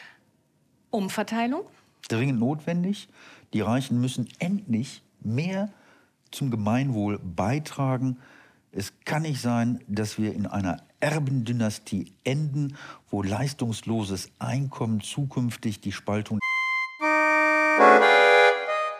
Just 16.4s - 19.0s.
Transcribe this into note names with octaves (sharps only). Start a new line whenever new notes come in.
C6
D#4 D6
A3 C#4 D4 F#4 G#4 B4
G#4 B4 D5 F5 G5
D#5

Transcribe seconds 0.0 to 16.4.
Umverteilung? Dringend notwendig. Die Reichen müssen endlich mehr zum Gemeinwohl beitragen. Es kann nicht sein, dass wir in einer Erbendynastie enden, wo leistungsloses Einkommen zukünftig die Spaltung